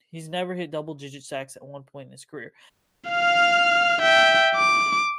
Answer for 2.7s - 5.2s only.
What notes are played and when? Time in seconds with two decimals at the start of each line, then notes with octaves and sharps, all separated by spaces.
3.10 F5 F6
4.02 E5 G5
4.56 D6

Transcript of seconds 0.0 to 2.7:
He's never hit double digit sacks at one point in his career.